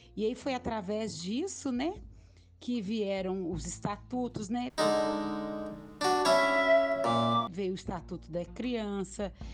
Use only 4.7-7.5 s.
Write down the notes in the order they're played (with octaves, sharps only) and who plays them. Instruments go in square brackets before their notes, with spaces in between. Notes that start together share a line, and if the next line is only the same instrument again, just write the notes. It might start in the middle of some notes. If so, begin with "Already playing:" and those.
[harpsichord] D3 G#3 D#4
D4 F#4
[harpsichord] C#4 E4 C#5 [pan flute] E5
[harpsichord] A#2 [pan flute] D6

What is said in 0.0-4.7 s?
E aí foi através disso, né, que vieram os estatutos, né?